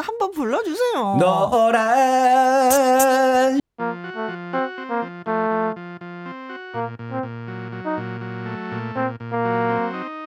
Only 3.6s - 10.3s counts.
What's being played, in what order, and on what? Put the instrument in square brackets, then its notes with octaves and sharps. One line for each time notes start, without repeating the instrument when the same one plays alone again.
[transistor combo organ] F3 [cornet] A#3
[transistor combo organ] F#4
[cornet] A3
[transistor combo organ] F3
[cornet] C4 [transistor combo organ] F#4
[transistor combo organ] C4
[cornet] A#3
[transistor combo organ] F3
[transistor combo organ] F3 [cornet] A3
[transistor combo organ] F3
F3
F3
C4
F#4
[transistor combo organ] A#2 [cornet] A#3
[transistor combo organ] A#2
[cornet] C4
[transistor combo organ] A#2
F#3
F#3
[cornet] D#4
[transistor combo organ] A#2
F#3
A3
A#2
[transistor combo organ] A#2 [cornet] C4
[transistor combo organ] A#2
[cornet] A#3
[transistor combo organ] F#3
C4
D#4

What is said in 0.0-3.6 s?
한번 불러주세요. 노란